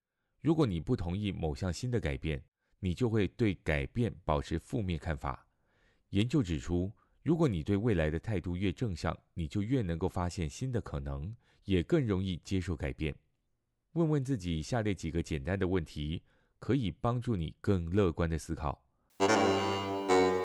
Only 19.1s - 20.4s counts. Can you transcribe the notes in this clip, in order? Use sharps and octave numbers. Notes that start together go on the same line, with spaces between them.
G2
A2
G2
F#2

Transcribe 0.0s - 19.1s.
如果你不同意某项新的改变，你就会对改变保持负面看法。研究指出，如果你对未来的态度越正向，你就越能够发现新的可能，也更容易接受改变。问问自己下列几个简单的问题，可以帮助你更乐观的思考。